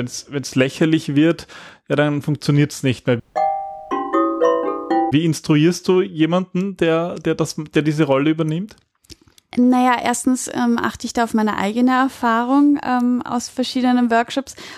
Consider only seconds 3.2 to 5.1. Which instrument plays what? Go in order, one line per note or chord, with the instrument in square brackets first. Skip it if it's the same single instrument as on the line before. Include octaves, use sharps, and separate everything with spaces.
[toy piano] D#5 F#5 G5 D6
C#4 D4 F4 G4 B5 C6
E4 F#4 G4 C#5 D#6
B4 C#5 E5 B5 C6
D4 G4 A4
E4 F4 C5 G5